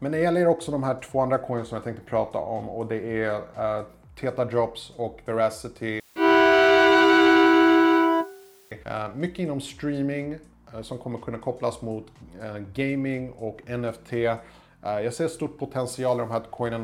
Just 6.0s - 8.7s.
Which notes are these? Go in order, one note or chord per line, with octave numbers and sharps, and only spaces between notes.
E4 G4 F#5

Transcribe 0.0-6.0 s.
Men det gäller också de här två andra coins som jag tänkte prata om och det är uh, Teta Drops och Veracity.